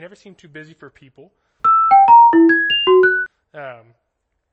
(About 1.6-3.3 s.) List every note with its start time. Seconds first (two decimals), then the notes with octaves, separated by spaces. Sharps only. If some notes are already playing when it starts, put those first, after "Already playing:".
1.64 E6
1.91 G5
2.08 A#5
2.33 E4
2.49 G#6
2.70 F7
2.87 F#4
3.03 F#6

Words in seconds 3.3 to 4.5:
Um,